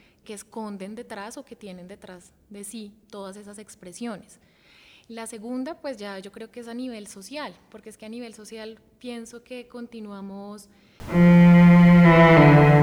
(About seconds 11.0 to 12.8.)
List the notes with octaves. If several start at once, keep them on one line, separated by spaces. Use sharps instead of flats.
F3
E3
D3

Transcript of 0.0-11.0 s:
que esconden detrás o que tienen detrás de sí todas esas expresiones. La segunda, pues ya yo creo que es a nivel social, porque es que a nivel social pienso que continuamos